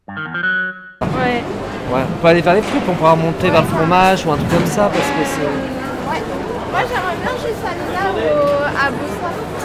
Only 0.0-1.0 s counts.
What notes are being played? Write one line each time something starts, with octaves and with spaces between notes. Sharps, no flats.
G2
D#3
E2
F3
F#3